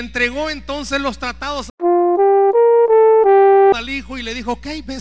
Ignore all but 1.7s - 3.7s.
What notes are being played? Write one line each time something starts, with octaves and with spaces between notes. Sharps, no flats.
F4
G4
A#4
A4
G4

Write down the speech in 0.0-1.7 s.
entregó entonces los tratados